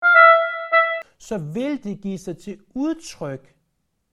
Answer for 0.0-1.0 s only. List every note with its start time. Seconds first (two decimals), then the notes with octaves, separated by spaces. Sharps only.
0.03 F5
0.15 E5
0.73 E5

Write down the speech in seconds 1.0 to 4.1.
så vil det give sig til udtryk